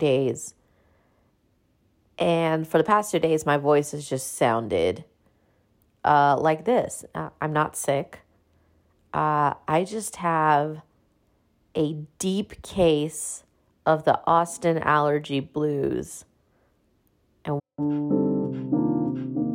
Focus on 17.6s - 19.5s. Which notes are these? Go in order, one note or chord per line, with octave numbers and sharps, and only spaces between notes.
D3
G3 C4 D#4 A4
C3
D#3 A#3 D4 F4
C3
D#3 A#3 D#4